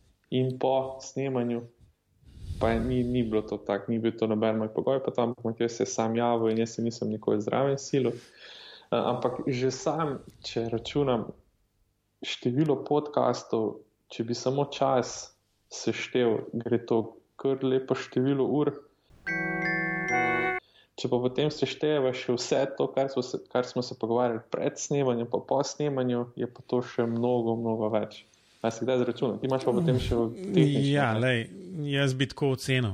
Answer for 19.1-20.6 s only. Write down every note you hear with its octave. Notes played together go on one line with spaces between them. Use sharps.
E3 F#3 F#4 G6 B6 C#7
A6 C7
A#2 E3 F#4 C7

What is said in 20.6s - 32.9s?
Če pa potem sešteva še vse to, kar smo, se, kar smo se pogovarjali pred snemanjem, pa po snemanju, je pa to še mnogo, mnogo več. Kaj si kdaj zračunal? Ti imaš pa potem še v Ja, lej, jaz bi tako ocenil.